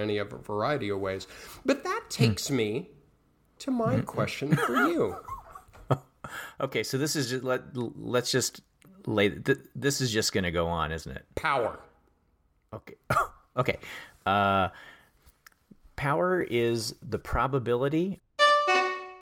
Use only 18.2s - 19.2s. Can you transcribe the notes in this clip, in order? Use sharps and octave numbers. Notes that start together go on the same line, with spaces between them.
D5
F#4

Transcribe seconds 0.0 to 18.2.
any of a variety of ways. But that takes me to my hmm. question for you. okay, so this is just, let, let's just lay this is just going to go on, isn't it? Power. Okay. okay. Uh, power is the probability